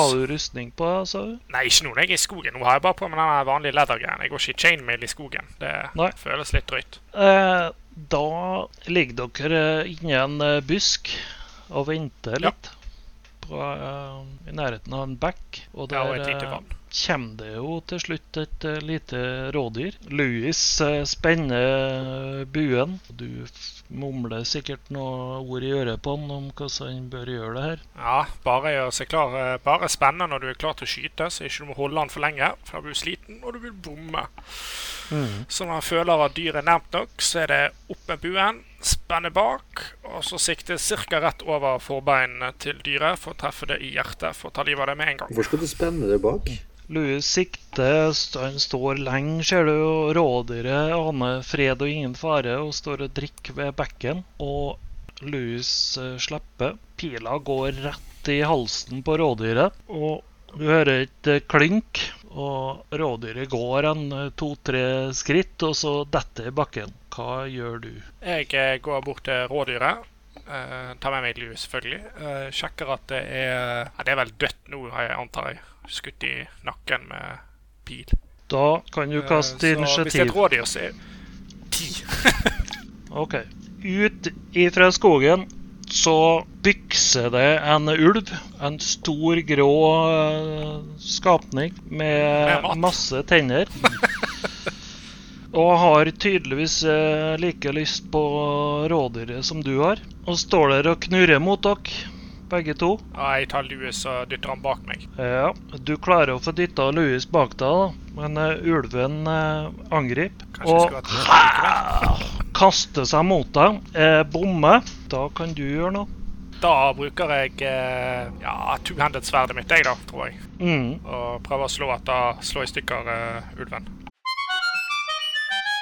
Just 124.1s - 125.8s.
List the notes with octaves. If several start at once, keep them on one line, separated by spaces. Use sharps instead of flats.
C6
C#6
F#5
F6
E7
D6
D#5
F#7
A6
G5
G#5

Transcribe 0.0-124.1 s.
Har du rustning på, sa du? Nei, ikke nå når jeg er i skogen. Nå har jeg bare på meg den vanlige leathergreien. Jeg går ikke i chainmail i skogen. Det Nei. føles litt drøyt. Eh, da ligger dere inni en eh, busk og venter Ja. litt. På, uh, I nærheten av en bekk. Og Ja, der og eh, vann. kommer det jo til slutt et uh, lite rådyr. Louis uh, spenner buen. Du mumler sikkert noe ord i øret på han om hvordan han bør gjøre det her. Ja, bare gjør seg klar. eh, Bare spenne når du er klar til å skyte, så ikke du må holde den for lenge. For da blir du sliten, og du vil bomme. Mm. Så når han føler at dyret er nært nok, så er det opp med buen, spenne bak, og så sikte ca. rett over forbeinene til dyret for å treffe det i hjertet for å ta livet av det med en gang. Hvor skal du spenne det bak? Louis sikter, han står lenge, ser du, og rådyret aner fred og ingen fare og står og drikker ved bekken. Og Louis eh, slipper. Pila går rett i halsen på rådyret, og du hører et klink. klynk. Og rådyret går en eh, to-tre skritt, og så detter i bakken. Hva gjør du? Jeg eh, går bort til rådyret. eh, tar med meg Louis selvfølgelig. eh, sjekker at det er ja, Det er vel dødt nå, har jeg antar jeg. Skutt i nakken med pil. Da kan du Eh, kaste så Hvis det er et rådyr, så er det ti. Ok. Ut ifra skogen så bykser det en ulv. En stor, grå eh, skapning Med masse tenner. Og har tydeligvis eh, like lyst på rådyret som du har. Og står der og knurrer mot dere, begge to. Ja, jeg tar Louis og dytter han bak meg. Ja, Du klarer å få dytta Louis bak deg, da. men uh, ulven uh, angriper. Kanskje jeg kaster seg mot deg. Eh, bommer. Da kan du gjøre noe. Da bruker jeg eh, ja, two-handed sverdet mitt, jeg, da, tror jeg. Mm, Og prøver å slå, at da, slå i stykker eh, ulven.